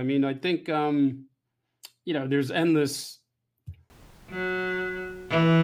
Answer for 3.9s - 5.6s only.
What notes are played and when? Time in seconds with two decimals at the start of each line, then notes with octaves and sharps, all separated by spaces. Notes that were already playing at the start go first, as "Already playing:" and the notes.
4.30 F#3
5.29 E3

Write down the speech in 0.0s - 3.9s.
I mean, I think um, you know, there's endless.